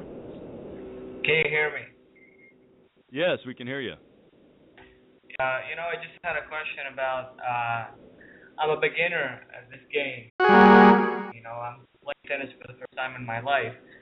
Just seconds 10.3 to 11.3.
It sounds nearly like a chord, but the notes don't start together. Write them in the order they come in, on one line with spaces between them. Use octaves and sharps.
F#4 G#4 G3 A#3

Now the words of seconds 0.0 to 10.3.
Can you hear me? Yes, we can hear you. Uh, you know, I just had a question about. Uh, I'm a beginner at this game.